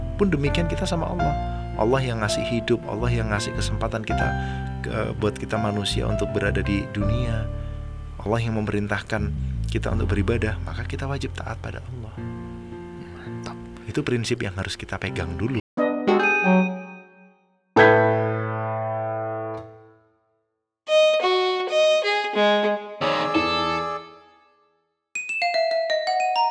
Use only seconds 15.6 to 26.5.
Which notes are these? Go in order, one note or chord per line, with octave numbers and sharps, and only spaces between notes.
B3 D4 D#5
G#3 F#4 G4 A4
G#4 G6 D#7
F#3 G5
A2 A4 B4 G6 G#6 B6
D#5
F#4
D#5
G#4
G#3
F2 D#3 G#4 C#5 D5 E6
E2 E3 A4
D#7
E7
F5
E5
E5
D#5
F#5
D#7
A#5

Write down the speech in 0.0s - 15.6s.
Pun demikian kita sama Allah. Allah yang ngasih hidup, Allah yang ngasih kesempatan kita ke, buat kita manusia untuk berada di dunia. Allah yang memerintahkan kita untuk beribadah, maka kita wajib taat pada Allah. Mantap. Itu prinsip yang harus kita pegang dulu.